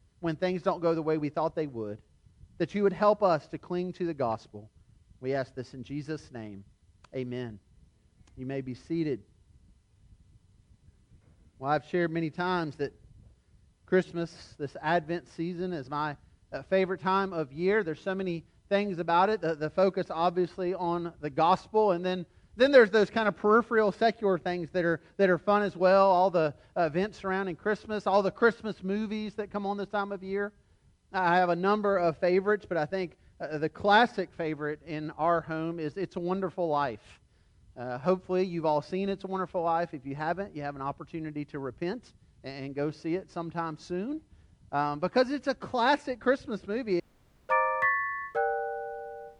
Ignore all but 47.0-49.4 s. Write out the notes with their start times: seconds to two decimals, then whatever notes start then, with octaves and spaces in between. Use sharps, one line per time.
47.49 C5 D#5 A#5 D6 A6 D7
47.82 C#6 A6 B6
48.35 A#4 D5 G5 F#6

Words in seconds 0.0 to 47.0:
when things don't go the way we thought they would. That you would help us to cling to the gospel. We ask this in Jesus' name. Amen. You may be seated. Well, I've shared many times that Christmas, this Advent season, is my uh, favorite time of year. There's so many things about it. The, the focus, obviously, on the gospel, and then then there's those kind of peripheral secular things that are that are fun as well. All the events surrounding Christmas, all the Christmas movies that come on this time of year. I have a number of favorites, but I think uh, the classic favorite in our home is It's a Wonderful Life. Uh, hopefully, you've all seen It's a Wonderful Life. If you haven't, you have an opportunity to repent and go see it sometime soon. Um, because it's a classic Christmas movie.